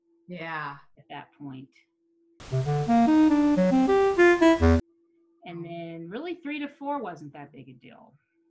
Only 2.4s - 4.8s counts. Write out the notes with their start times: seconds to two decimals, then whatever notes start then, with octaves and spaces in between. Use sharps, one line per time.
2.52 C3
2.65 D3
2.88 A#3
3.07 D#4
3.30 D4
3.57 F#3
3.71 C4
3.88 G4
4.18 F4
4.42 E4
4.61 E2